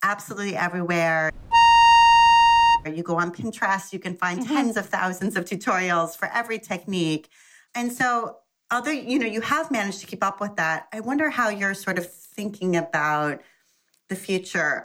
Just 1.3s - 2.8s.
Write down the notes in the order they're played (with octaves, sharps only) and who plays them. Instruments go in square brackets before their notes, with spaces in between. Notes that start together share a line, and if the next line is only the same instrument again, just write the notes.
[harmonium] A#5